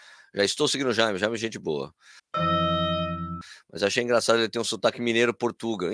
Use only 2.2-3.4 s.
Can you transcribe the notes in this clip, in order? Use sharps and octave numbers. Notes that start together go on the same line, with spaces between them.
F2 E3 C5 D#5 E6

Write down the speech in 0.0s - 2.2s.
Já estou seguindo o Jaime, Jaime é gente boa.